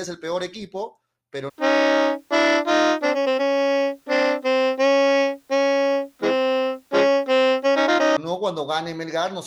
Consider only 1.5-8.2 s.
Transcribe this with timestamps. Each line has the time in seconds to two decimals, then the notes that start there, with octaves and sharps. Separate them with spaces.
1.61 C#4 D#4
2.32 D4 E4
2.67 D#4 F4
3.02 C4 D4
3.15 C#4
3.26 C4
3.39 C#4
4.09 C4 D4
4.45 C4
4.80 C#4
5.51 C#4
6.22 E3 G#3 C4
6.93 F3 G#3 C#4
7.29 C4
7.64 C#4
7.76 C#4 D#4
7.88 D#4 F4
7.99 C#4 D#4